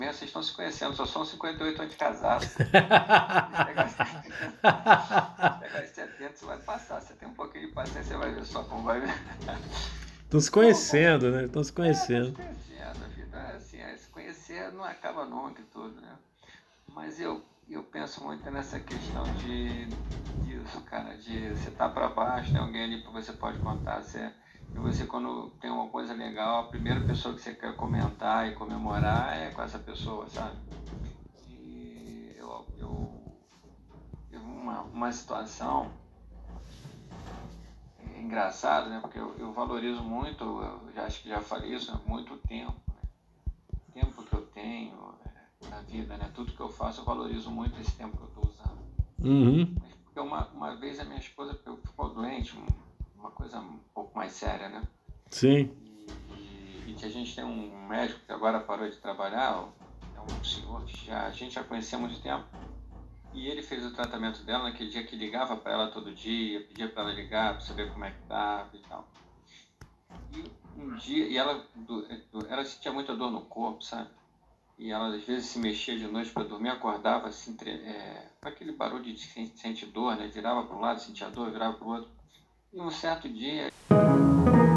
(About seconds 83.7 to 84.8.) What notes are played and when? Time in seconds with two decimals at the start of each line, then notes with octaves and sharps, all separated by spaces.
83.91 E3 G#3
84.07 C#3
84.23 E2
84.38 E2
84.47 B3
84.53 E3 A#3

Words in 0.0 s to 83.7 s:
mesmo, vocês estão se conhecendo, só são 58 anos de casado. pegar os 70, você vai passar, você tem um pouquinho de paciência, você vai ver só como vai ver. Estão se conhecendo, né? Estão se conhecendo. É, não acaba nunca e tudo, né? Mas eu, eu penso muito nessa questão de disso, cara, de você estar tá para baixo, tem alguém ali que você pode contar, você, e você quando tem uma coisa legal, a primeira pessoa que você quer comentar e comemorar é com essa pessoa, sabe? E eu, eu, uma, uma situação engraçada, né? Porque eu, eu valorizo muito, eu já acho que já falei isso há muito tempo tempo que eu tenho é, na vida, né? Tudo que eu faço, eu valorizo muito esse tempo que eu estou usando. Uhum. Porque uma, uma vez a minha esposa ficou doente, uma coisa um pouco mais séria, né? Sim. E, e, que a gente tem um médico que agora parou de trabalhar, é um senhor que já, a gente já conhecia há muito tempo. E ele fez o tratamento dela naquele dia que ligava para ela todo dia, pedia para ela ligar para saber como é que estava e tal. E um dia, e ela, ela sentia muita dor no corpo, sabe? E ela às vezes se mexia de noite para dormir, acordava assim, é, com aquele barulho de sentir dor, né? Virava para um lado, sentia dor, virava para o outro. E um certo dia